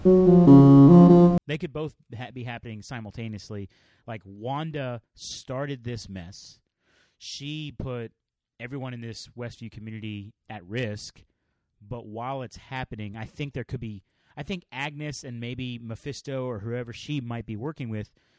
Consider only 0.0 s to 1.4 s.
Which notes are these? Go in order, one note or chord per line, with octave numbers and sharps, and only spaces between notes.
F#3
F3
C#3
F3
F3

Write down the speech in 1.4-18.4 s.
They could both ha- be happening simultaneously. Like Wanda started this mess. She put everyone in this Westview community at risk. But while it's happening, I think there could be. I think Agnes and maybe Mephisto or whoever she might be working with